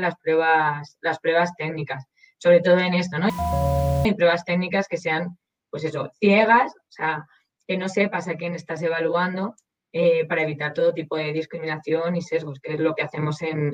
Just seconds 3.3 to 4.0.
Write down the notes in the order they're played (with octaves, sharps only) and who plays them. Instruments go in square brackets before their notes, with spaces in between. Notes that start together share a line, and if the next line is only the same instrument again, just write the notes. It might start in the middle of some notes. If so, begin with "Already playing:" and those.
Already playing: [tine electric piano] F3 B5
D#2 F5
C#3 C#5
D#2
C#3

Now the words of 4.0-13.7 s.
Y pruebas técnicas que sean, pues eso, ciegas, o sea, que no sepas a quién estás evaluando eh, para evitar todo tipo de discriminación y sesgos, que es lo que hacemos en,